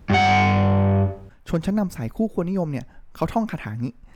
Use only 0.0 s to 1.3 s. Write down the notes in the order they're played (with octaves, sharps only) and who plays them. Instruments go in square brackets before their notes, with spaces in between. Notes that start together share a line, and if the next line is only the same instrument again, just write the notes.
[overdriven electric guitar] G2 F#5